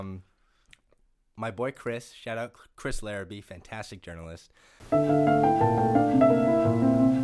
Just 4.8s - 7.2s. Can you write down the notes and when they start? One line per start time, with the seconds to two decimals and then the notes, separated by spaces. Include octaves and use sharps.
4.92 D3 E5
5.08 D3 F5
5.27 A3 F5
5.43 E4 G5
5.60 A#2 A5
5.78 A3 G5
5.95 D4 F5
6.13 C3
6.21 E5
6.30 A#3
6.47 E4
6.65 A#2
6.82 C4
7.00 C3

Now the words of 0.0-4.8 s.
Um, my boy Chris, shout out Chris Larrabee, fantastic journalist,